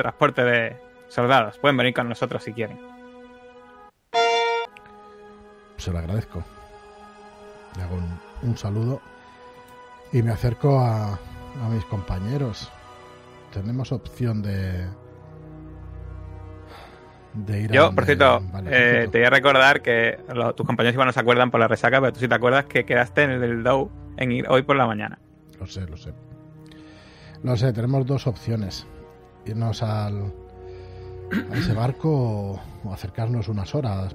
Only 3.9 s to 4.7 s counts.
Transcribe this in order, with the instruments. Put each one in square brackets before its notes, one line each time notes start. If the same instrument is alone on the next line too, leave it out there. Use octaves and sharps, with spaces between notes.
[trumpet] A#4 [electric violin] F5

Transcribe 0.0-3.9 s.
transporte de soldados. Pueden venir con nosotros si quieren.